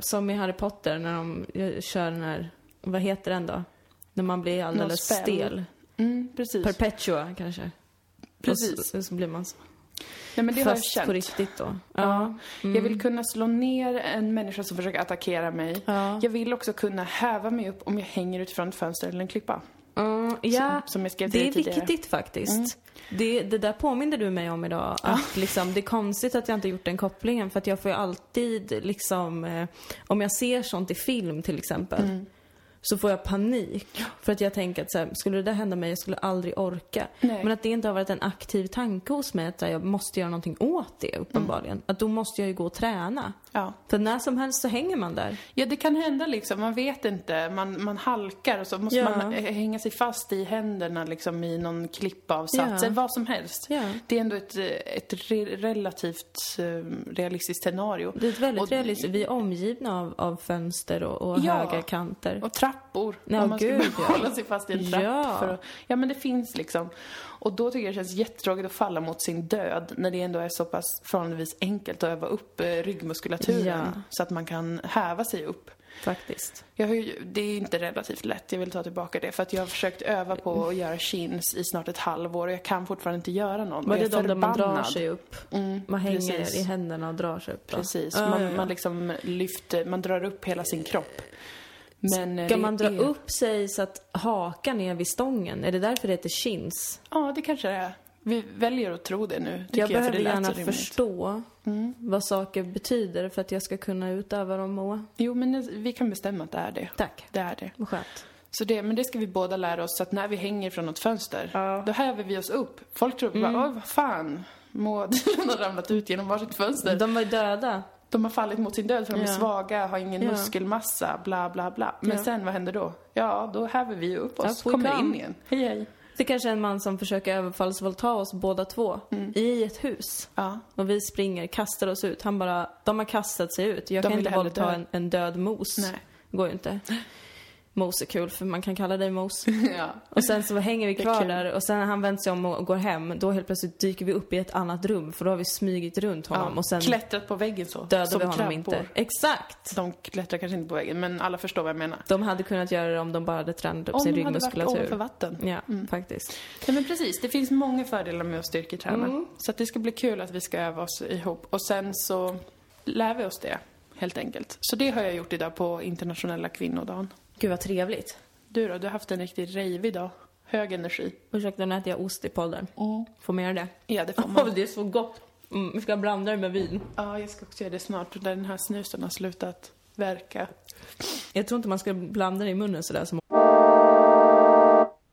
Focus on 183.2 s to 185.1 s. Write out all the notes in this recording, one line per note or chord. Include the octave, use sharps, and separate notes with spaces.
A3 A#3 D#4 G4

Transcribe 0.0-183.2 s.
som i Harry Potter när de eh, kör den här, vad heter den då? När man blir alldeles stel. Mm, precis. Perpetua kanske. Precis. Och så, så blir man så. Nej, men det har jag Fast känt. på riktigt då. Ja. Jag vill kunna slå ner en människa som försöker attackera mig. Ja. Jag vill också kunna häva mig upp om jag hänger utifrån ett fönster eller en klippa. Mm, ja, som till det är dig tidigare. viktigt faktiskt. Det, det där påminner du mig om idag. Att liksom, det är konstigt att jag inte gjort den kopplingen. För att jag får ju alltid liksom, eh, om jag ser sånt i film till exempel. Mm. Så får jag panik. För att jag tänker att så här, skulle det där hända mig, jag skulle aldrig orka. Nej. Men att det inte har varit en aktiv tanke hos mig att jag måste göra någonting åt det uppenbarligen. Att då måste jag ju gå och träna. Ja. För när som helst så hänger man där. Ja, det kan hända liksom. Man vet inte. Man, man halkar och så måste Ja. man hänga sig fast i händerna liksom i någon klippavsats. Ja. Vad som helst. Ja. Det är ändå ett, ett re- relativt eh, realistiskt scenario. Det är ett väldigt Och- realistiskt. Vi är omgivna av, av fönster och, och Ja. höga kanter. Och trappor. Ja, om man ska gud, ja. hålla sig fast i en trapp. För att, ja, men det finns liksom. Och då tycker jag det känns jättetråkigt att falla mot sin död när det ändå är så pass förhållandevis enkelt att öva upp eh, ryggmuskulaturen Ja. så att man kan häva sig upp. Faktiskt. Ju, det är inte relativt lätt, jag vill ta tillbaka det. För att jag har försökt öva på att göra chins i snart ett halvår och jag kan fortfarande inte göra någon. Var det de där man drar sig upp? Mm, Man hänger precis. i händerna och drar sig upp? då? Precis, Ja, man, ja, ja. man liksom lyfter, man drar upp hela sin kropp. Men eh, Ska man dra är... upp sig så att hakan är vid stången? Är det därför det heter chins? Ja, det kanske det är. Vi väljer att tro det nu, Jag jag, för behöver det lät gärna förstå Mm. vad saker betyder för att jag ska kunna utöva dem, Moa. Jo, men vi kan bestämma att det är det. Tack. Det är det. Vad skönt. Så det, men det ska vi båda lära oss, så att när vi hänger från något fönster, Ja. Mm. då häver vi oss upp. Folk tror bara, oj vad fan, Maud har ramlat ut genom varsitt fönster. De var döda. De har fallit mot sin död för de är Ja. svaga, har ingen Ja. muskelmassa, bla bla bla. Men Ja. sen, vad händer då? Ja, då häver vi ju upp oss, kommer come. in igen. Hej hej. Det kanske är en man som försöker överfallsvåldta oss båda två Mm. i ett hus. Ja. Och vi springer, kastar oss ut. Han bara, de har kastat sig ut. Jag De kan inte våldta en, en död mos. Nej. Går ju inte. Mos är kul för man kan kalla dig mos. ja. Och sen så hänger vi kvar där och sen när han vänder sig om och går hem, då helt plötsligt dyker vi upp i ett annat rum för då har vi smygit runt honom ja. och sen Klättrat på väggen så. dödar som vi honom krabbor. inte. Exakt! De klättrar kanske inte på väggen, men alla förstår vad jag menar. De hade kunnat göra det om de bara hade tränat upp Om sin de hade varit ryggmuskulatur. vatten. Ja, Mm. faktiskt. Ja, men precis. Det finns många fördelar med att styrketräna. Mm. Så att det ska bli kul att vi ska öva oss ihop. Och sen så lär vi oss det, helt enkelt. Så det har jag gjort idag på internationella kvinnodagen. Gud vad trevligt. Du då? Du har haft en riktigt rejvig dag. Hög energi. Ursäkta, nu äter jag ost i podden. Får man göra det? Ja, det får man. det är så gott! Mm, vi ska blanda det med vin. Ja, jag ska också göra det snart. När den här snusen har slutat verka. Jag tror inte man ska blanda det i munnen sådär som